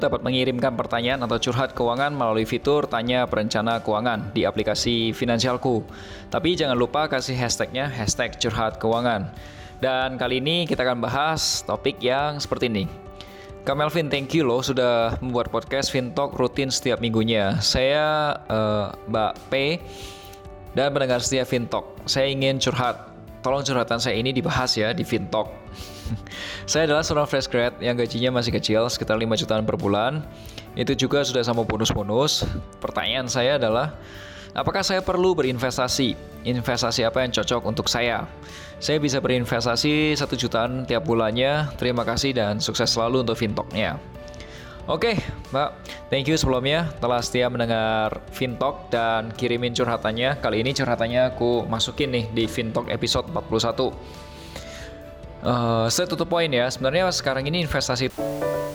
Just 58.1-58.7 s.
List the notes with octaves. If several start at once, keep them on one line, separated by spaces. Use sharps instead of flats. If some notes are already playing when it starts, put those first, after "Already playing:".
D3 C#5 E5
D3 B4 D5
B4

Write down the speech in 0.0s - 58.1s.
dapat mengirimkan pertanyaan atau curhat keuangan melalui fitur Tanya Perencana Keuangan di aplikasi Finansialku. Tapi jangan lupa kasih hashtagnya, hashtag curhat keuangan. Dan kali ini kita akan bahas topik yang seperti ini. Kak Melvin, thank you loh sudah membuat podcast Fintalk rutin setiap minggunya. Saya uh, Mbak P dan pendengar setia Fintalk. Saya ingin curhat. Tolong curhatan saya ini dibahas ya di Fintalk. saya adalah seorang fresh grad yang gajinya masih kecil, sekitar 5 jutaan per bulan. Itu juga sudah sama bonus-bonus. Pertanyaan saya adalah, apakah saya perlu berinvestasi? Investasi apa yang cocok untuk saya? Saya bisa berinvestasi satu jutaan tiap bulannya. Terima kasih dan sukses selalu untuk Fintoknya. Oke, Mbak. Thank you sebelumnya telah setia mendengar Fintalk dan kirimin curhatannya. Kali ini curhatannya aku masukin nih di Fintalk episode 41. Uh, saya tutup poin ya. Sebenarnya sekarang ini investasi